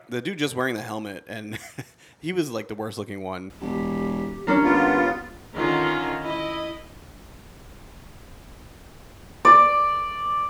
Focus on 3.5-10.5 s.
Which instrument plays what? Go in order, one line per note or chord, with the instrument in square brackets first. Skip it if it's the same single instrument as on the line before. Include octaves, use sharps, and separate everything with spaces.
[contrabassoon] E1 [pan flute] G4
[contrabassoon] D#2 [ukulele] C#4 D4 A#4 [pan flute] G4
[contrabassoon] G#1 [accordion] B3 F4
[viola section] D3 D#3 C#4 F4 A#5
E4 D#5
[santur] D5